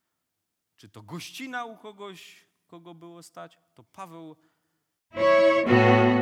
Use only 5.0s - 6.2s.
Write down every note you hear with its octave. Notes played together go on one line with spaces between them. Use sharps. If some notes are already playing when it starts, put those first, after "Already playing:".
E4 C#5
A2 B3 F#4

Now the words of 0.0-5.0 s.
czy to gościna u kogoś, kogo było stać, to Paweł